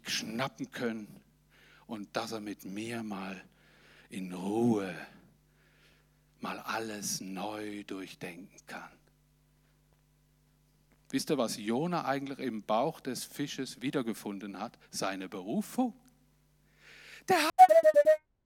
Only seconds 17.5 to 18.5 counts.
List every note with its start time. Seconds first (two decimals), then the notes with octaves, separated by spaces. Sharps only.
17.59 F#5
17.70 D#5
17.74 E5
17.84 D#5
17.95 D5
18.06 D#5